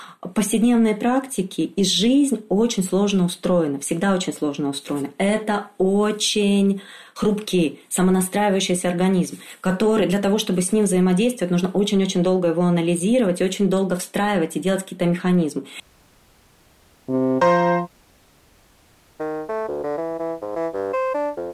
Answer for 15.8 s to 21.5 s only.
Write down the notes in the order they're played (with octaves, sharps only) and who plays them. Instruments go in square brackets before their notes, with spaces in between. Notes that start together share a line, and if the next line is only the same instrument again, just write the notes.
[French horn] C3
[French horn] F3 [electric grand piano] C5 A#5 C6
[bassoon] D#3
A3
D2
D3
E3
E3
G#2
E3
G2
C5
D4
F2